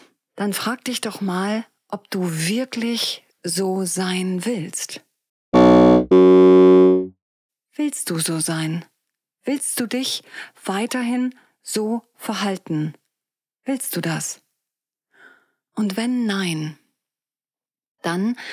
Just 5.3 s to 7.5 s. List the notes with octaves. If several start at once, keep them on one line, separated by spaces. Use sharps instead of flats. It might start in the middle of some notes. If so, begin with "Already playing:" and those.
B1
F#2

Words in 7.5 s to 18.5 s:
Willst du so sein? Willst du dich weiterhin so verhalten? Willst du das? Und wenn nein, dann